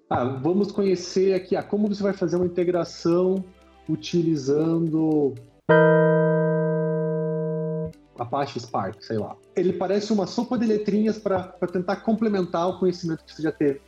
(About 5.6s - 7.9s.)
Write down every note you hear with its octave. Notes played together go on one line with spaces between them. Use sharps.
E3 A#4 D#5 B5 G6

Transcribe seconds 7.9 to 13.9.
Apache Spark, sei lá. Ele parece uma sopa de letrinhas para tentar complementar o conhecimento que você já teve